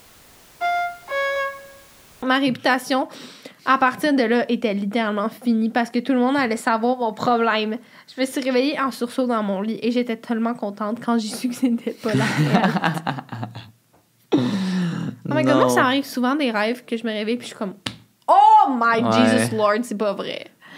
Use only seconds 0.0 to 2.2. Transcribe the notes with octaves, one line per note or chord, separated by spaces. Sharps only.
F5
C#5